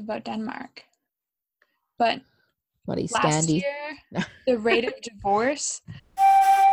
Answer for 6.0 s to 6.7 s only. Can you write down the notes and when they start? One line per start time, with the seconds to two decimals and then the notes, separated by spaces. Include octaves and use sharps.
6.19 G5
6.41 G5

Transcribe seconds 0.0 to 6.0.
about Denmark. But Bloody last Scandi. year, the rate of divorce